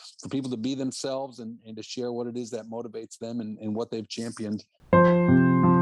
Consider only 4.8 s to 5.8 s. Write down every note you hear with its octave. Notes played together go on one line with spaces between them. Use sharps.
F3 C5
C3
F3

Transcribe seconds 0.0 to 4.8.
for people to be themselves and, and to share what it is that motivates them and, and what they've championed